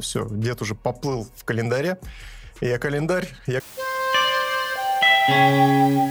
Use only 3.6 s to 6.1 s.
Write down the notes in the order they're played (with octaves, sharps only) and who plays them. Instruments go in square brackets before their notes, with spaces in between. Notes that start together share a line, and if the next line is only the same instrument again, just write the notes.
[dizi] C5
[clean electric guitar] D5
[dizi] G5
[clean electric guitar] E5
C#3 C#4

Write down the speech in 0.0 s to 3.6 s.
все, дед уже поплыл в календаре. Я календарь, я